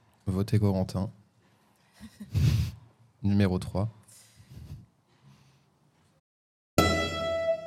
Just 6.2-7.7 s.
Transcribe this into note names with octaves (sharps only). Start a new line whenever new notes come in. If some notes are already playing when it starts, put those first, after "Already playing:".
E5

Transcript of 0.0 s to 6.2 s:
Votez Corentin. Numéro 3.